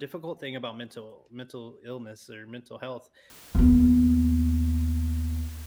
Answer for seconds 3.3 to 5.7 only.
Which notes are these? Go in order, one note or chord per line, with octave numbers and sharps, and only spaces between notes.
D#2 B3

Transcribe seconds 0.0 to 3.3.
difficult thing about mental mental illness or mental health